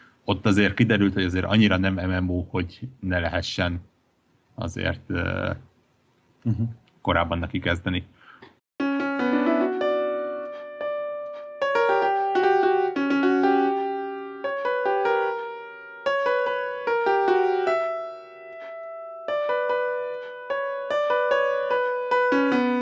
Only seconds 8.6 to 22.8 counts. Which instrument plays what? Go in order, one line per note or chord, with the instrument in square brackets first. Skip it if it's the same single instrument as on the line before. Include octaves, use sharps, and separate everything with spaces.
[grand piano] C#4
C#4
B3
D4
E4
F#4
D5
D5
C#5
A#4
G4
G4
F#4
G4
F#4
C#4
C#4
F#4
G4
C#5
B4
G4
A#4
C#5
B4
B4
A#4
G4
F#4
E5
D5
B4
B4
C#5
D5
B4
C#5
B4
B4
C#4
B3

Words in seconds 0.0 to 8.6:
ott azért kiderült, hogy azért annyira nem MMO, hogy ne lehessen azért ö, korábban neki kezdeni.